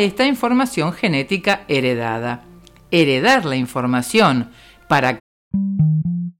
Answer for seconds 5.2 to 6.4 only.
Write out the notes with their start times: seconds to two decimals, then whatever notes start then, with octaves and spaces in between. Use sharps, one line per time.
5.54 G3
5.79 D#3
6.05 F3